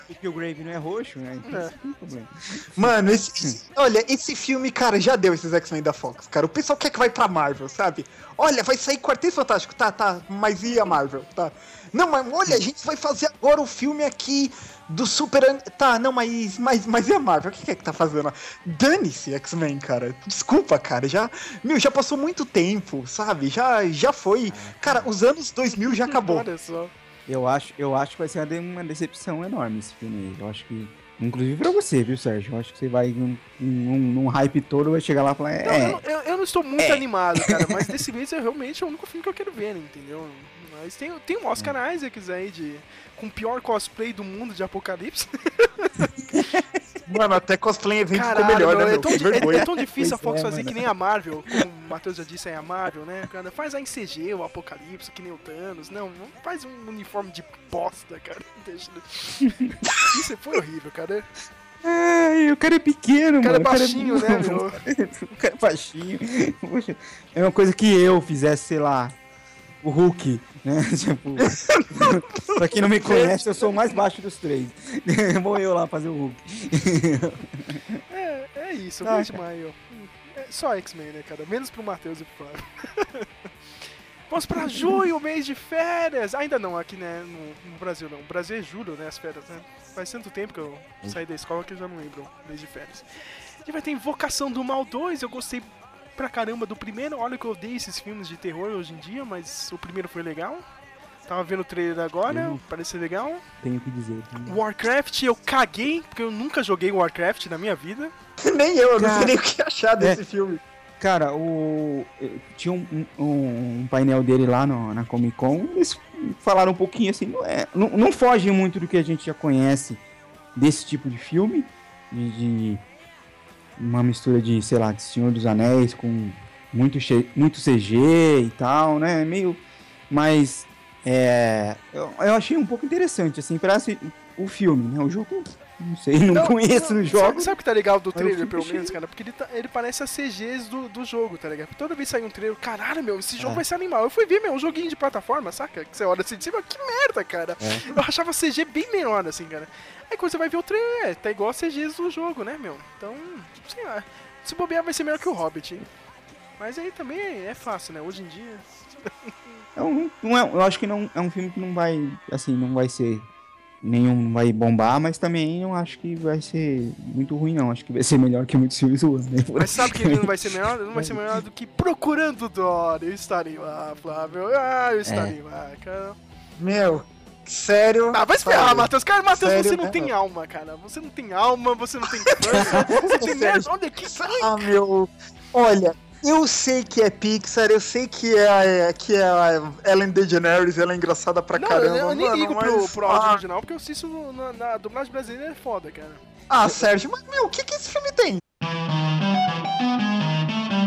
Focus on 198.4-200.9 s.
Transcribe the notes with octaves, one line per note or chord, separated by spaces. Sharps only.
E3
D#3
G3
F#5
E3
G5
B3
G#3
D#3
A3
G3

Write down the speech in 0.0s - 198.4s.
o Killgrave não é roxo, né? Então É. Mano, esse, olha, esse filme, cara, já deu esses X-Men da Fox, cara. O pessoal quer que vai pra Marvel, sabe? Olha, vai sair Quarteto Fantástico, tá, tá, mas e a Marvel, tá? Não, mas olha, a gente vai fazer agora o filme aqui do Super... Tá, não, mas, mas, mas e a Marvel? O que que é que tá fazendo? Dane-se, X-Men, cara. Desculpa, cara, já... Meu, já passou muito tempo, sabe? Já, já foi. Cara, os anos 2000 já acabou. Olha só. Eu acho, eu acho que vai ser uma de- uma decepção enorme esse filme aí. Eu acho que. Inclusive pra você, viu, Sérgio? Eu acho que você vai num, num, num hype todo, vai chegar lá e falar. Não, É, eu, eu- eu não estou muito animado, cara, mas desse mês é realmente o único filme que eu quero ver, né, entendeu? Mas tem, tem o Oscar Isaacs aí de. Com o pior cosplay do mundo de Apocalipse. Mano, até cosplay em evento ficou Caralho, melhor, meu, né, é, meu? tão, Que di- é- vergonha. é tão difícil a Pois Fox é, fazer mano. que nem a Marvel, como o Matheus já disse, é a Marvel, né? Cara, faz a em CG, o Apocalipse, que nem o Thanos. Não, não faz um uniforme de bosta, cara. Deixa... Isso foi horrível, cara. Ai, o cara é pequeno, O cara é mano. baixinho, né, meu? O cara é baixinho. Poxa, é uma coisa que eu fizesse, sei lá, o Hulk, né? Tipo, pra quem não me conhece, eu sou o mais baixo dos três. Vou eu lá fazer o Hulk. É, é isso, Ah, mês de maio. É só X-Men, né, cara? Menos pro Matheus e pro Flávio. Vamos pra junho, mês de férias! Ainda não, aqui né, no, no Brasil não. O Brasil é julho, né, as férias, né? Faz tanto tempo que eu saí da escola que eu já não lembro mês de férias. E vai ter Invocação do Mal 2, eu gostei pra caramba do primeiro. Olha que eu odeio esses filmes de terror hoje em dia, mas o primeiro foi legal. Tava vendo o trailer agora, Uhum. parece legal. Tenho que dizer. Warcraft, eu caguei, porque eu nunca joguei Warcraft na minha vida. Nem eu, eu não sei nem o que achar desse é. filme. Cara, o. eh, Tinha um, um- um painel dele lá no- na Comic Con. Eles falaram um pouquinho assim. Não, é, não, não foge muito do que a gente já conhece desse tipo de filme. De, de uma mistura de, sei lá, de Senhor dos Anéis com muito, muito CG e tal, né? Meio. Mas. É, eu, eu achei um pouco interessante, assim, para o filme, né? O jogo. Não sei, não, conheço não, no jogo. Sabe, sabe o que tá legal do o trailer, pelo menos, cara? Porque ele, tá- ele parece as CGs do, do jogo, tá ligado? Toda vez que sai um trailer, caralho, meu, esse jogo É. vai ser animal. Eu fui ver, meu, um joguinho de plataforma, saca? Que você olha assim de cima, que merda, cara. É. Eu achava CG bem menor, assim, cara. Aí quando você vai ver o trailer, é, tá igual as CGs do jogo, né, meu? Então, sei lá. Se bobear, vai ser melhor que o Hobbit, hein? Mas aí também é, é fácil, né? Hoje em dia. É um- não é- eu acho que não é um filme que não vai, assim, não vai ser nenhum vai bombar, mas também não acho que vai ser muito ruim, não. Acho que vai ser melhor que muitos filmes do ano. Né? Mas sabe que ele não vai ser melhor? Não vai ser melhor do que Procurando Dory. Eu estarei lá, Flávio. Ah, eu estarei lá, cara. Meu, sério. Ah, vai se ferrar, Sério. Matheus. Cara, Matheus, Sério você não tem alma, cara. Você não tem alma, você não tem força, você tem merda. Olha que. Ah, meu. Olha, eu sei que é Pixar, eu sei que é, a- que é a Ellen DeGeneres, ela é engraçada pra Não, caramba. eu, eu nem mano, ligo mas- pro, pro áudio ah, original, porque eu assisto no- na, na dublagem brasileira é foda, cara. Ah, Sérgio, mas meu, o que, que esse filme tem?